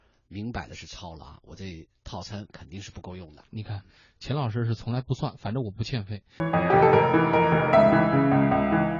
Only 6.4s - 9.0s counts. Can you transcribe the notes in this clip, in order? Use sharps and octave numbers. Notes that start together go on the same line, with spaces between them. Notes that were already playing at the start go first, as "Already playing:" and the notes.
Already playing: E3 C#5
F2
F1 G4
A4
F1 A#4
E3
F2 A#4
F1
C#2 E5
E3
C#3
C#2
C#2
E3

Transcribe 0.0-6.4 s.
明摆的是超了啊！我这套餐肯定是不够用的。你看，钱老师是从来不算，反正我不欠费。